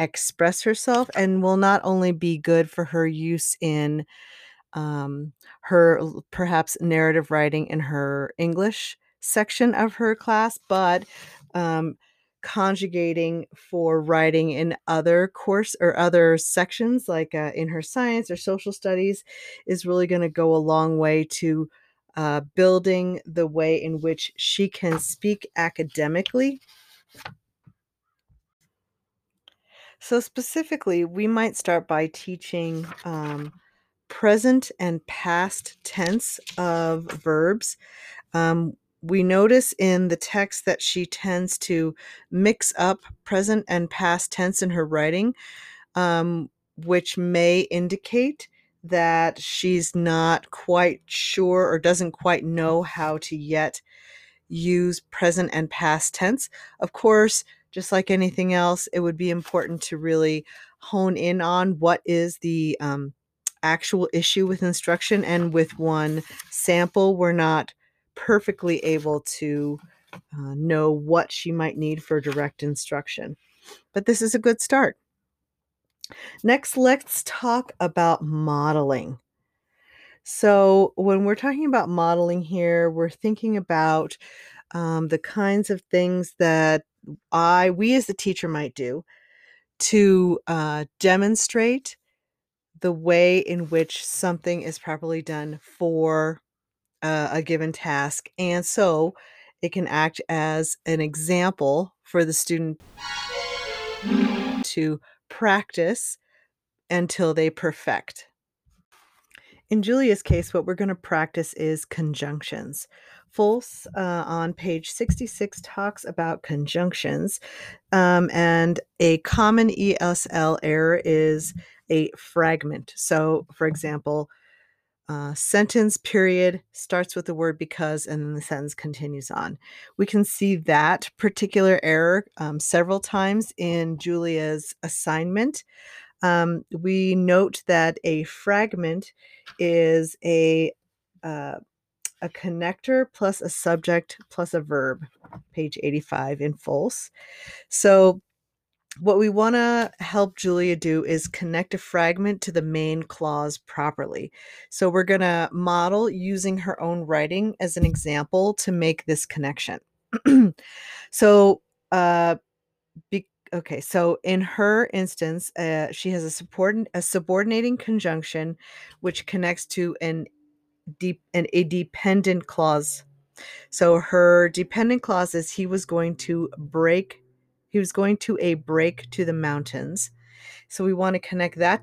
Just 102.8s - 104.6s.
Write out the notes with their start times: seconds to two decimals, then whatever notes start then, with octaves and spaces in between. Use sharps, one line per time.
102.95 G#5 A#5 B5 C#6 F6 F#6
103.28 B4 C#5 F5 C6 C#6
103.64 A4
104.01 G3 G#3 A#3 C4 G4 G#4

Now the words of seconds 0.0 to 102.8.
express herself and will not only be good for her use in um, her perhaps narrative writing in her English section of her class, but um, conjugating for writing in other course or other sections, like uh, in her science or social studies, is really going to go a long way to uh, building the way in which she can speak academically. So, specifically, we might start by teaching um, present and past tense of verbs. Um, we notice in the text that she tends to mix up present and past tense in her writing, um, which may indicate that she's not quite sure or doesn't quite know how to yet use present and past tense. Of course, just like anything else, it would be important to really hone in on what is the um, actual issue with instruction. And with one sample, we're not perfectly able to uh, know what she might need for direct instruction. But this is a good start. Next, let's talk about modeling. So, when we're talking about modeling here, we're thinking about um, the kinds of things that I, we as the teacher, might do to uh, demonstrate the way in which something is properly done for uh, a given task. And so it can act as an example for the student